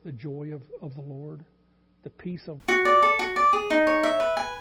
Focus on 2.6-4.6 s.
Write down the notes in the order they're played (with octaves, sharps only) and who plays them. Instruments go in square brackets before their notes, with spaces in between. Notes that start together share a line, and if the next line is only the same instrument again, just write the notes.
[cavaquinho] F#4
D5
A4
F#4
D5
G#4
D#4
C#5
E5
B4
G#5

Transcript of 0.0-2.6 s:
the joy of, of the Lord, the peace of